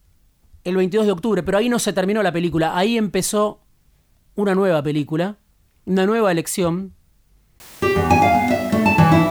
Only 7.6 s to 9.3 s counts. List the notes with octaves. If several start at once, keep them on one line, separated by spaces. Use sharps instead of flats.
G4
E2
G#5
F5
B3
E5
A3
A5
E3
E4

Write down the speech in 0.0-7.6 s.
el 22 de octubre. Pero ahí no se terminó la película, ahí empezó una nueva película, una nueva elección.